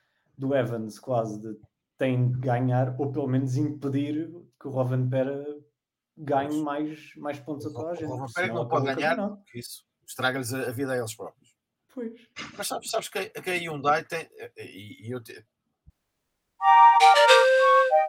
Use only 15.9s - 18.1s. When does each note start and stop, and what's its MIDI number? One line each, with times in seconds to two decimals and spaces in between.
16.61 16.96 79
16.61 16.96 82
16.61 16.96 86
17.00 17.41 70
17.00 17.13 79
17.00 17.41 86
17.15 17.25 74
17.28 17.88 72
17.61 17.81 85
17.90 18.02 75
17.90 18.02 79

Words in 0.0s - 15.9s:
do Evans, quase de tem de ganhar, ou pelo menos impedir que o Rovan Pera ganhe mais, mais pontos a toda a gente. O Rovan Pera não pode ganhar, isso estraga-lhes a, vida a eles próprios. Pois. Mas sabes, sabes que, que a Hyundai tem, e, e eu te,